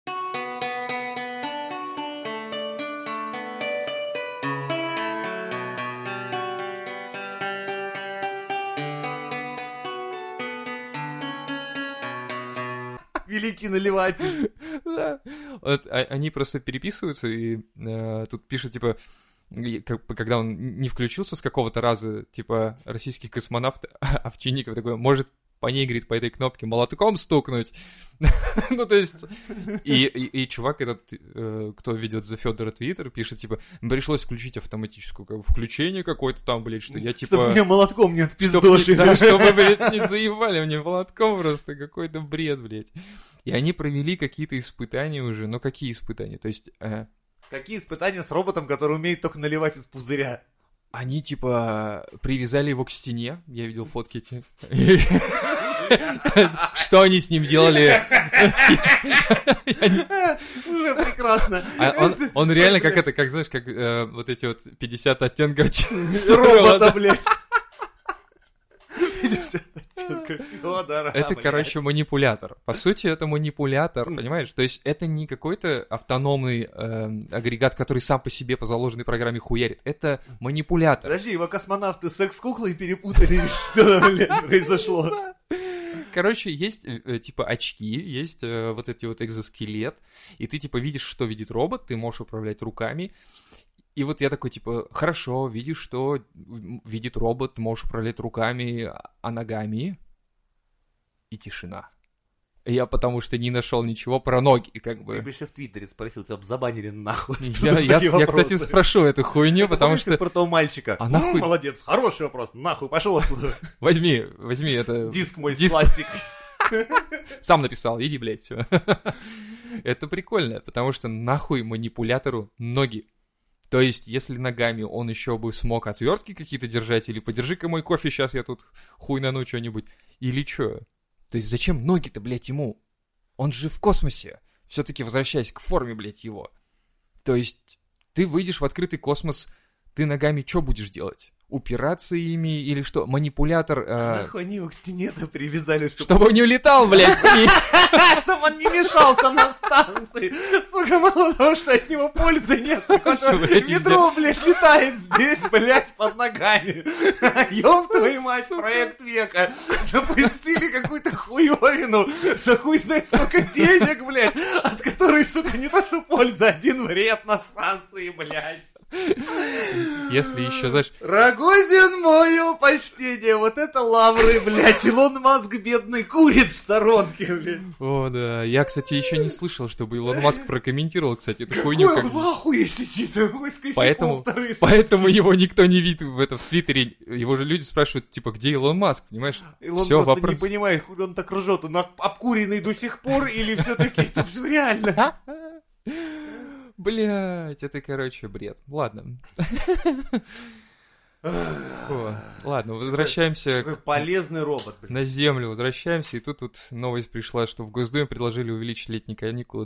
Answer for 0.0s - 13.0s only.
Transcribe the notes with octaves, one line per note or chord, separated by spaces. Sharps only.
F#4
B3
B3
B3
B3
D4
F#4
D4
A3
D5
D4
A3
B3
D5
D5
B4
C#3
E4
A3
F#3
B2
B2
G3
F#4
G3
B3
G3
G3
G4
G3
G4
G4
D3
B3
B3
B3
F#4
A4
B3
B3
D3
C#4
C#4
C#4
B2
B2
B2